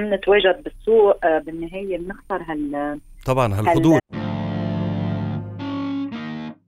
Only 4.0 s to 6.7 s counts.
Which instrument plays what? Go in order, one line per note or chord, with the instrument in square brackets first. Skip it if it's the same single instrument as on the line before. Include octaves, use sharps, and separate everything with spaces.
[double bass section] G#1 F3 [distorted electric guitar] D2
[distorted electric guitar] C#4 A5
A#3 D#4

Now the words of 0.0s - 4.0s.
بنتواجد بالسوق آه، بالنهاية بنخسر هال طبعا هالحضور.